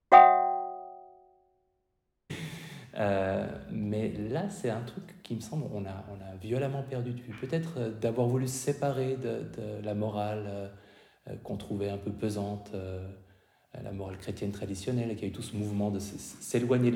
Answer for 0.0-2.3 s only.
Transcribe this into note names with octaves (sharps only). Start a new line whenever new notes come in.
F#4 C#5 E5 F#5 G5 D#6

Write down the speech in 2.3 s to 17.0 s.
euh, mais là, c'est un truc qui me semble, on a, violemment perdu de vue. Peut-être euh, d'avoir voulu se séparer de, la morale euh, qu'on trouvait un peu pesante la morale chrétienne traditionnelle, et qu'il y a eu tout ce mouvement de s'éloigner de